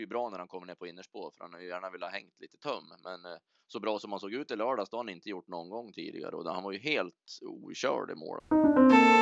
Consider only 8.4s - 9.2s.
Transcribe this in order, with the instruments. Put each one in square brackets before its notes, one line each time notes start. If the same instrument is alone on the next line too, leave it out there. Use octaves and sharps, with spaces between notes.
[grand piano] D#4
D4
C4
[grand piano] A#3 [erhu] A4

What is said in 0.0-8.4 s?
ju bra när han kommer ner på innerspår för han har ju gärna velat ha hängt lite töm. Men eh, så bra som han såg ut i lördags, då har han inte gjort någon gång tidigare och han var ju helt okörd i mål.